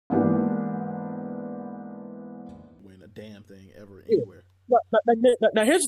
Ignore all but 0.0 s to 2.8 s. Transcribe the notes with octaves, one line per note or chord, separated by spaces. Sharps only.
G#2 E3 A#3 B3 D4 G4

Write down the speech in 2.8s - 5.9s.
win a damn thing ever anywhere. Now, now- now- now- here's